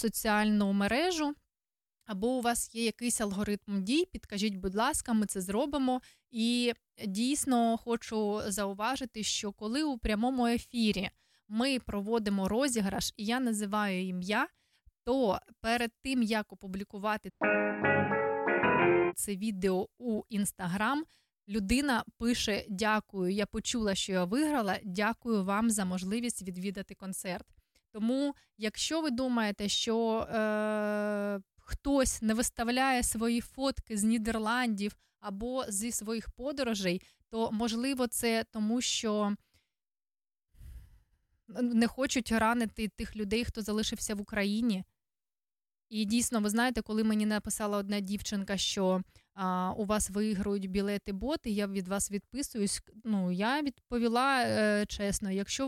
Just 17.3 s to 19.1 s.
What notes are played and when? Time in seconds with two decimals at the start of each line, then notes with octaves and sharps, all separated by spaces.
17.41 G#3 C4 D#4
17.82 G1 G#2 G#3 C#4 F#5
18.11 C#4 A4 G#5
18.46 G#3 C#4 F4 A#4
18.63 E2 C3 D#3 G#3 B4 A#5
18.79 F3 F4 A4 G5 A#5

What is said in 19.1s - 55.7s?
це відео у інстаграм, людина пише: Дякую, я почула, що я виграла. Дякую вам за можливість відвідати концерт. Тому, якщо ви думаєте, що е, хтось не виставляє свої фотки з Нідерландів або зі своїх подорожей, то можливо це тому, що не хочуть ранити тих людей, хто залишився в Україні. І дійсно, ви знаєте, коли мені написала одна дівчинка, що а, у вас виграють білети боти, я від вас відписуюсь. Ну, я відповіла е, чесно, якщо